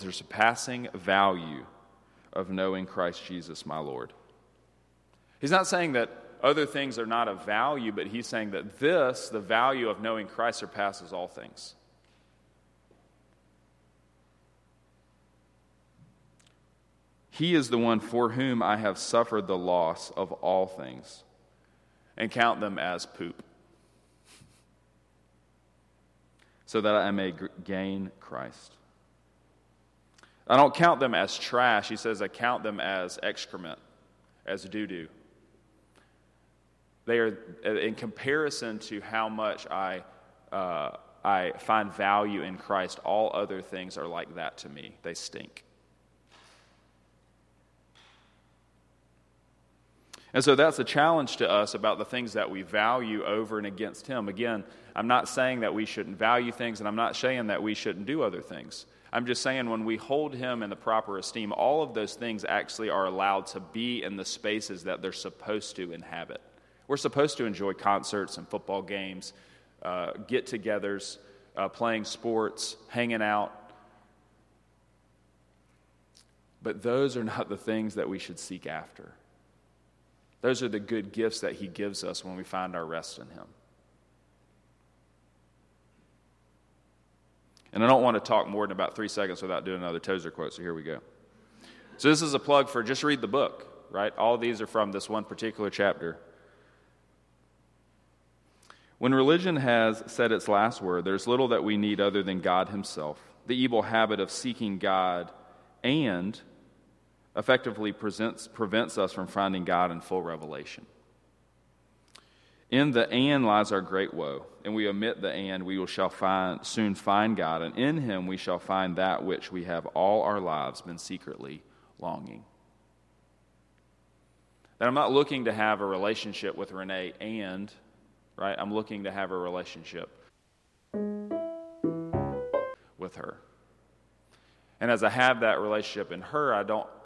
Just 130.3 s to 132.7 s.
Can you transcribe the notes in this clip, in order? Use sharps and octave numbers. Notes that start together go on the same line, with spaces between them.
G#3
E4
E3
C#2
B4
C5